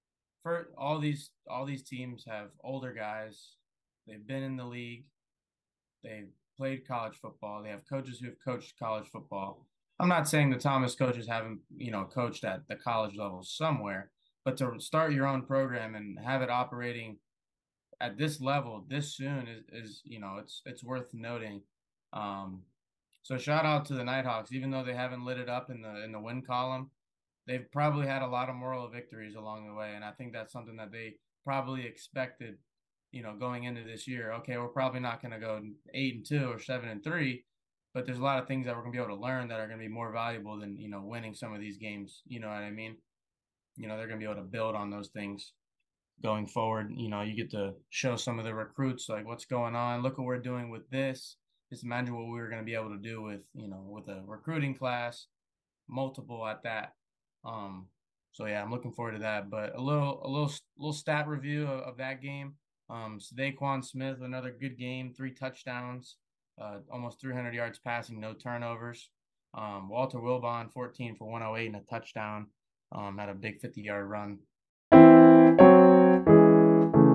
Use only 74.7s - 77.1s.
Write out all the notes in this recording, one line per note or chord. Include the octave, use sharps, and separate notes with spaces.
E3 C4 E4
F#3 C4 F#4 C#5
E3 G#3 C#4 G#4
C#3 E3 A3